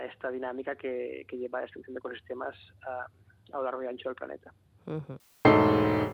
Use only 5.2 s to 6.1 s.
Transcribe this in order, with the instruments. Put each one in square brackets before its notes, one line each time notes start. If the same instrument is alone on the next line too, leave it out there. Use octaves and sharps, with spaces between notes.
[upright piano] E1 G#2 A3 A4 D#5 C7